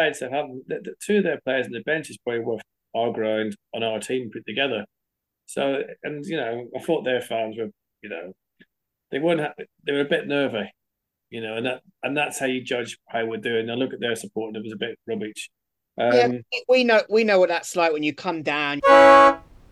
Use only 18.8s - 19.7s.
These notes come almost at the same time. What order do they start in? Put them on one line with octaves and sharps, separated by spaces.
C#5 B4 C#4 E4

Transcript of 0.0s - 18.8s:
have the, the, two of their players on the bench is probably worth our ground on our team put together. So and you know, I thought their fans were, you know, they weren't they were a bit nervy you know, and that and that's how you judge how we're doing. I look at their support and it was a bit rubbish. Um, yeah, we know we know what that's like when you come down.